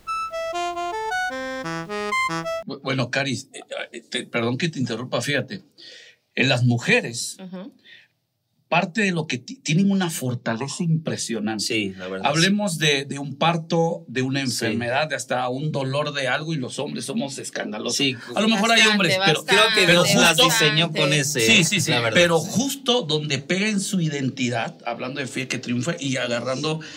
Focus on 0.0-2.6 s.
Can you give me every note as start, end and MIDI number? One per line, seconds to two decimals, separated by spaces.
0.08 0.25 88
0.32 0.52 76
0.54 0.70 65
0.76 0.92 65
0.92 1.06 69
1.11 1.27 78
1.31 1.61 60
1.64 1.81 52
1.88 2.12 56
2.12 2.29 84
2.29 2.39 52
2.45 2.58 76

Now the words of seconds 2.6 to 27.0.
Bu- Bueno, Caris, eh, eh, te- perdón que te interrumpa, fíjate. En las mujeres. Parte de lo que ti- tienen una fortaleza impresionante. Sí, la verdad. Hablemos de, de un parto, de una Sí. enfermedad, de hasta un dolor de algo y los hombres somos escandalosos. Sí. A lo mejor hay Bastante, hombres, pero bastante, Creo que pero Dios las justo- diseñó con ese. Sí, sí, sí. la verdad. pero justo donde pega en su identidad, hablando de fe que triunfa y agarrando